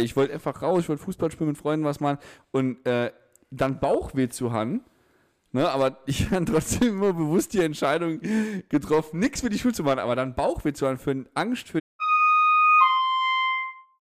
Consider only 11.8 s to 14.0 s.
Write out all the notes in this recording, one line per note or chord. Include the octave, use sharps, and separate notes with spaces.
D#6
C6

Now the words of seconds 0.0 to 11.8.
Ich wollte einfach raus, ich wollte Fußball spielen mit Freunden, was machen und äh, dann Bauchweh zu haben, Ne, aber ich habe trotzdem immer bewusst die Entscheidung getroffen, nichts für die Schule zu machen, aber dann Bauchweh zu haben, für Angst für